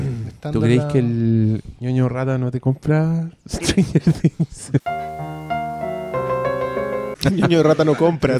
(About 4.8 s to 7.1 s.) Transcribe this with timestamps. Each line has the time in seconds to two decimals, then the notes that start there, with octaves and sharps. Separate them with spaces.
4.86 D#2 F5
5.19 D#3
5.50 A#3 F5
5.81 F#3 E5
6.14 C2 C5
6.30 C5
6.45 C3 C#5
6.61 C5
6.76 G#3 C#5
6.93 C5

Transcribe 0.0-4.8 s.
estando ¿Tú creéis la- que el ñoño rata no te compra Stranger Things?